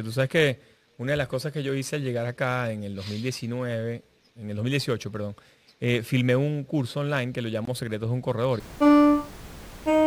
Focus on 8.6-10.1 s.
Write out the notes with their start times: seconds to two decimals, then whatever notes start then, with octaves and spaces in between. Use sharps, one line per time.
8.81 D4
9.86 D#4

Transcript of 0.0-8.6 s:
Tú sabes que una de las cosas que yo hice al llegar acá en el 2019, en el 2018, perdón, eh, filmé un curso online que lo llamo Secretos de un Corredor.